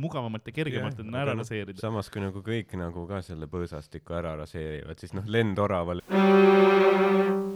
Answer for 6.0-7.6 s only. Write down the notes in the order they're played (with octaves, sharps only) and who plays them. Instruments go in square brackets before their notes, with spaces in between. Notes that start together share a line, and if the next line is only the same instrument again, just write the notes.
[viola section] F#3 G3